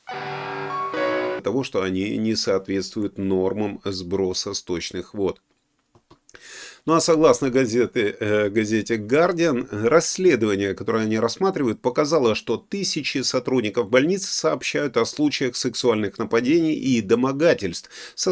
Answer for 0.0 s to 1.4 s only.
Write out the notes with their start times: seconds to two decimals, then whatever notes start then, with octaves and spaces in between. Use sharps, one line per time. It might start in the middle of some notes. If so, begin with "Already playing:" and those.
0.09 G4 B4 F#5
0.70 C#6
0.94 D#4 F#4 B4 C#5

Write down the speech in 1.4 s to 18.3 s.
того, что они не соответствуют нормам сброса сточных вод. Ну а согласно газете, э, газете Guardian, расследование, которое они рассматривают, показало, что тысячи сотрудников больниц сообщают о случаях сексуальных нападений и домогательств со